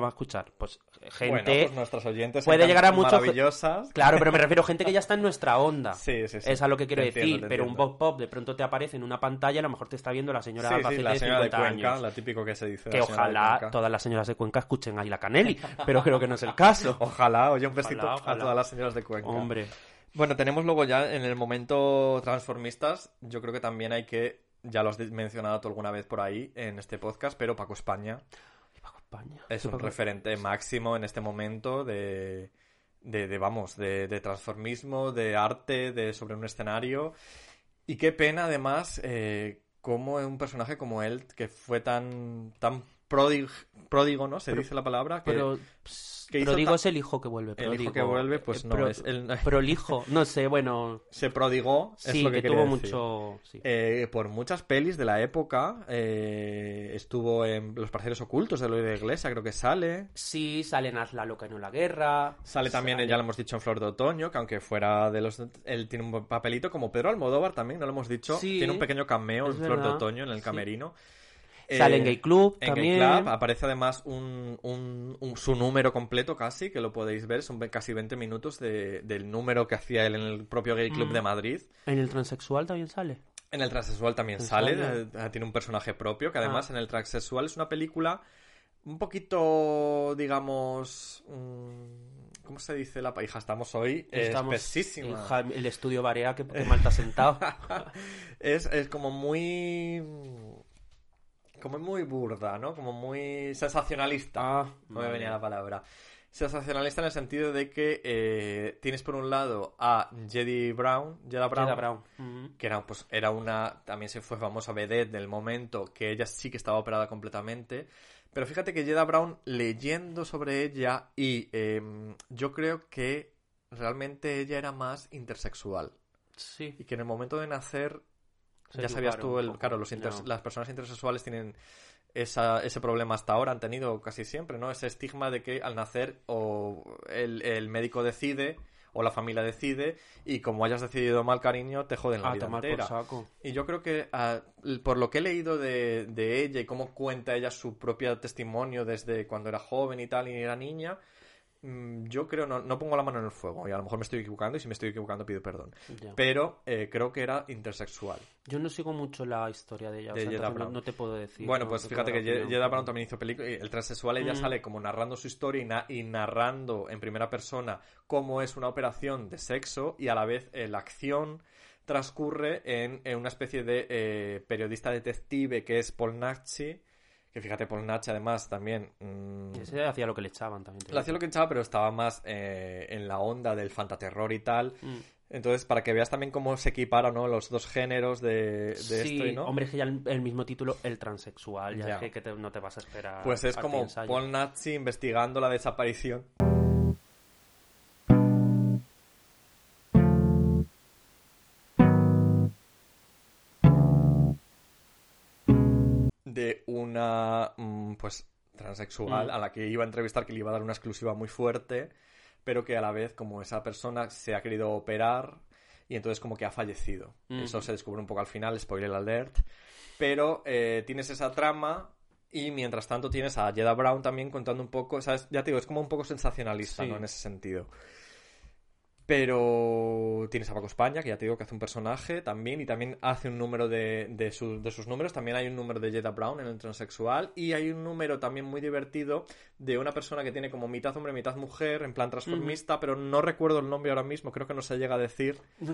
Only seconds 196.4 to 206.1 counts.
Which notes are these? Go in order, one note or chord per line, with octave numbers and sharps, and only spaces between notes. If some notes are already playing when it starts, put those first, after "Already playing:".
Already playing: E2 B2 G3
B2 G3 B3 D4
D#2 C#3 F3 A3
G#2 D#3 F#3 B3
D2 C#3 E3
C#2 B2 G#3 C#4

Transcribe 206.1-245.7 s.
de una, mm, pues, transexual Mm. a la que iba a entrevistar, que le iba a dar una exclusiva muy fuerte, pero que a la vez, como esa persona se ha querido operar y entonces como que ha fallecido. Mm. Eso se descubre un poco al final, spoiler alert. Pero eh, tienes esa trama Y mientras tanto tienes a Jeda Brown también contando un poco, ¿sabes? Ya te digo, es como un poco sensacionalista, Sí. ¿no? En ese sentido. Pero tienes a Paco España, que ya te digo que hace un personaje también, y también hace un número de, de, su- de sus números. También hay un número de Jeda Brown en el transexual, y hay un número también muy divertido de una persona que tiene como mitad hombre, mitad mujer, en plan transformista, pero no recuerdo el nombre ahora mismo, creo que no se llega a decir No